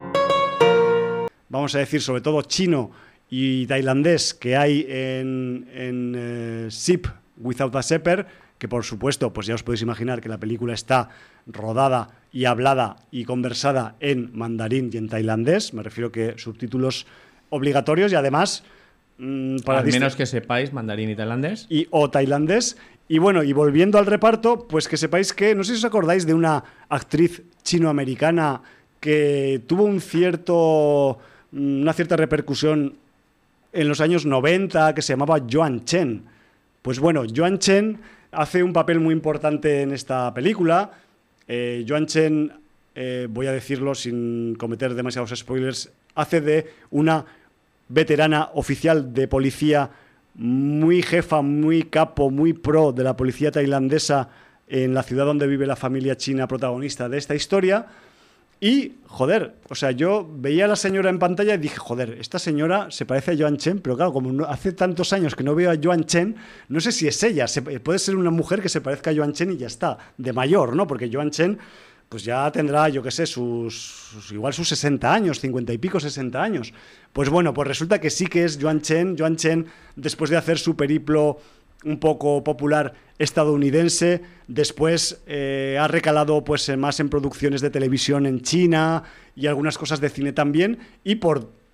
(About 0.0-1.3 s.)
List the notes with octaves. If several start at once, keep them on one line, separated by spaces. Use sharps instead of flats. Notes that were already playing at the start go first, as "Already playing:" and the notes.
Already playing: F#2 C#3 F3
C#5
C#5
A#2 F3 A#4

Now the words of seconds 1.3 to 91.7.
vamos a decir, sobre todo chino y tailandés que hay en, en eh, Ship Without a Shepherd, que por supuesto, pues ya os podéis imaginar que la película está rodada y hablada y conversada en mandarín y en tailandés, me refiero que subtítulos obligatorios y además... Mm, para Al menos que sepáis mandarín y tailandés. Y, o tailandés. Y bueno, y volviendo al reparto, pues que sepáis que, no sé si os acordáis de una actriz chinoamericana que tuvo un cierto, mm, una cierta repercusión en los años 90 que se llamaba Joan Chen. Pues bueno, Joan Chen hace un papel muy importante en esta película. Eh, Joan Chen, eh, voy a decirlo sin cometer demasiados spoilers, hace de una veterana oficial de policía muy jefa, muy capo, muy pro de la policía tailandesa en la ciudad donde vive la familia china protagonista de esta historia. Y, joder, o sea, yo veía a la señora en pantalla y dije, joder, esta señora se parece a Joan Chen, pero claro, como hace tantos años que no veo a Joan Chen, no sé si es ella, puede ser una mujer que se parezca a Joan Chen y ya está, de mayor, ¿no? Porque Joan Chen, pues ya tendrá, yo qué sé, sus, igual sus 60 años, 50 y pico, 60 años. Pues bueno, pues resulta que sí que es Joan Chen, Joan Chen, después de hacer su periplo un poco popular estadounidense, después eh, ha recalado pues más en producciones de televisión en China y algunas cosas de cine también y por